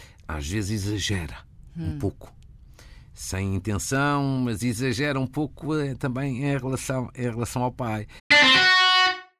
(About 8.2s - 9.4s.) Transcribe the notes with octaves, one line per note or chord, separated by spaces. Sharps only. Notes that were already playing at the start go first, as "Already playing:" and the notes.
D4
C4
F#4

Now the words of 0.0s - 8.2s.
às vezes exagera hum. um pouco sem intenção, mas exagera um pouco eh, também em relação, em relação ao pai.